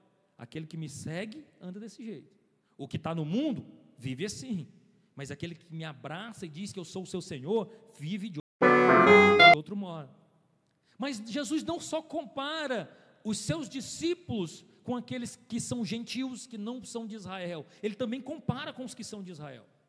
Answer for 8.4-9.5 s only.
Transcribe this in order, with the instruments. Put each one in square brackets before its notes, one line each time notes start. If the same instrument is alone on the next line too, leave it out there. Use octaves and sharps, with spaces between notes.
[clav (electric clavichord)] D3 B3 B4 [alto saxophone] F#3
[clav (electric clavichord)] C3 F3 A3
[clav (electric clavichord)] G2 [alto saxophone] G#4
[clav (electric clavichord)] E3 [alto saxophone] F5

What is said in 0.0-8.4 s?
aquele que me segue anda desse jeito. O que está no mundo vive assim. Mas aquele que me abraça e diz que eu sou o seu Senhor, vive de